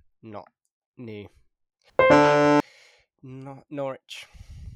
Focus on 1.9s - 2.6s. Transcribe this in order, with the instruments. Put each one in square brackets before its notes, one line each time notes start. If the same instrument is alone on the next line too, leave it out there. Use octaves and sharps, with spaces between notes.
[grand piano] C5
[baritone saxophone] D3 [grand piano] D4 D5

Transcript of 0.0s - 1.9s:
not new,